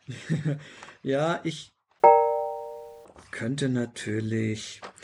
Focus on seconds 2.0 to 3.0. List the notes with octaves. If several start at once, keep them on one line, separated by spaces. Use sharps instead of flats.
A#4 D5 G5 A#5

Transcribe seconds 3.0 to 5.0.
könnte natürlich,